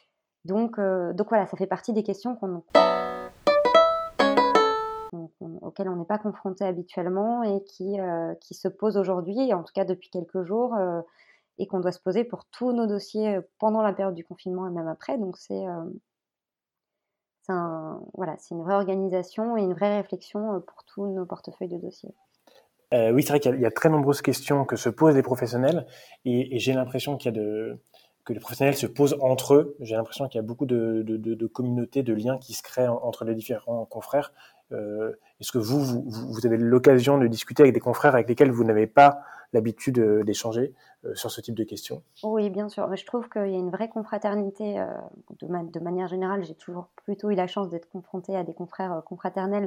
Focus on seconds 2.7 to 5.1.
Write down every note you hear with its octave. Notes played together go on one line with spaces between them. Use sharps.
F#3 B3 D4 E5
D5
B4
E5
G#3 C#4 C#5
B4
A4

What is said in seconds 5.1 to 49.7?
auxquelles on n'est pas confronté habituellement et qui, euh, qui se posent aujourd'hui, en tout cas depuis quelques jours, euh, et qu'on doit se poser pour tous nos dossiers pendant la période du confinement et même après. Donc c'est un, voilà, une vraie organisation et une vraie réflexion pour tous nos portefeuilles de dossiers. oui, c'est vrai qu'il y, a très nombreuses questions que se posent les professionnels et j'ai l'impression qu'il y a de, que les professionnels se posent entre eux. J'ai l'impression qu'il y a beaucoup de, de, communautés, de liens qui se créent entre les différents confrères. Euh, Est-ce que vous, vous, avez l'occasion de discuter avec des confrères avec lesquels vous n'avez pas l'habitude euh, d'échanger euh, sur ce type de questions? Oui, bien sûr. Je trouve qu'il y a une vraie confraternité. De, manière générale, j'ai toujours plutôt eu la chance d'être confrontée à des confrères confraternels,